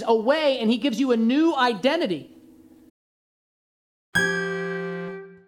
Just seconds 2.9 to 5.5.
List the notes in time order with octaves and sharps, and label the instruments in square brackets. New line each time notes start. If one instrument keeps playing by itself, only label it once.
[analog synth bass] F3 [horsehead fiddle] G4 [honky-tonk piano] G6 [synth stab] G#6